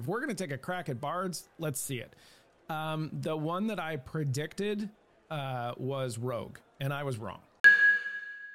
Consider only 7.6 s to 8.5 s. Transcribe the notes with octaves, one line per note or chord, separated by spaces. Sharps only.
G#6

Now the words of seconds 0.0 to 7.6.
If we're going to take a crack at Bards, let's see it. Um, the one that I predicted uh, was Rogue, and I was wrong.